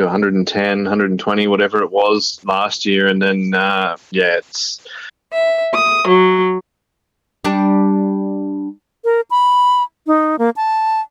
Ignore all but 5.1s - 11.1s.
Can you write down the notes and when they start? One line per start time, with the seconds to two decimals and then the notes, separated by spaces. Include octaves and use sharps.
5.32 E5
5.73 D#6
6.07 F#3
7.45 G3 D4
9.04 A#4
9.31 B5
10.07 D#4
10.39 A#3
10.56 A5